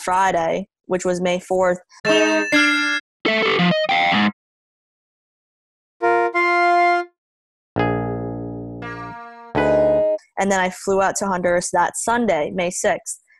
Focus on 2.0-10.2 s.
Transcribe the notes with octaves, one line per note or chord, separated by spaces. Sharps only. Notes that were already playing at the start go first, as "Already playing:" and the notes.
G#3 D#4 A6 E7
D4 F6 G#6 C7
A4 E5
G4 A4
F3
D#5
F5 G5
F2 G#2
F4 A#4
F4 F5 C6
A#1 G#4
A#3
D2 D#4 G#4 B4